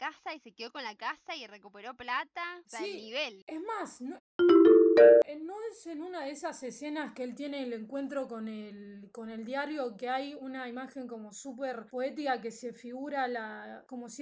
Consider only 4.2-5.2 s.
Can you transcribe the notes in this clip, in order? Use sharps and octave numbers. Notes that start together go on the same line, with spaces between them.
F4
E4 G4
F4 A4
A#4 D5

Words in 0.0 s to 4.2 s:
casa y se quedó con la casa y recuperó plata. O sea, Sí. el nivel. Es más, no,